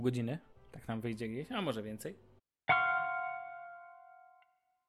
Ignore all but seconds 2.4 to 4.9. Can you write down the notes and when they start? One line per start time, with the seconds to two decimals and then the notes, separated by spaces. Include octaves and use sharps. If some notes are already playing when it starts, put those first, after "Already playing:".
2.69 F5 F#5 C6 C#6 F6